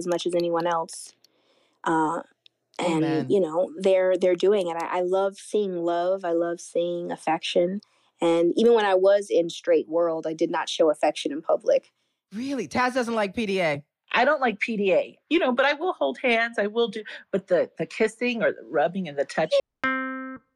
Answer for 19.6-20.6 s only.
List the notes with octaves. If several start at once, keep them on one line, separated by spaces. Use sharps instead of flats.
C4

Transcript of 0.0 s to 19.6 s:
as much as anyone else. Uh and Amen. you know they're they're doing it. I, I love seeing love. I love seeing affection. And even when I was in straight world, I did not show affection in public. Really? Taz doesn't like PDA. I don't like PDA, you know, but I will hold hands. I will do, but the the kissing or the rubbing and the touching.